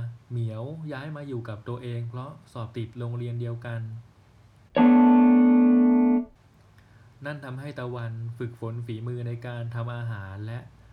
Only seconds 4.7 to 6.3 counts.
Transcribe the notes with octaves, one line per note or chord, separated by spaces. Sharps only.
A3 B3 D4 C#5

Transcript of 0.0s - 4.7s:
เหมียวย้ายมาอยู่กับตัวเอง เพราะสอบติดโรงเรียนเดียวกัน